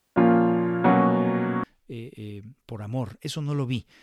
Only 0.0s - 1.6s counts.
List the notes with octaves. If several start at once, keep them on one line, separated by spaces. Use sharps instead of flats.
A#2 F3 A#3 C#4 F4
B2 F#3 A#3 C#4 F#4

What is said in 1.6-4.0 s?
eh, eh, por amor. Eso no lo vi.